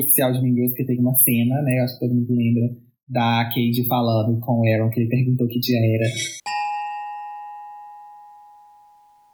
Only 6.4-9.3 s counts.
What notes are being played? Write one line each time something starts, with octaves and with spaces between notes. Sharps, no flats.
G#5 B5 A#6 E7 F7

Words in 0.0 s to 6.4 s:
oficial de Mean Girls, que tem uma cena, né, acho que todo mundo lembra, da Cade falando com o Aaron, que ele perguntou que dia era,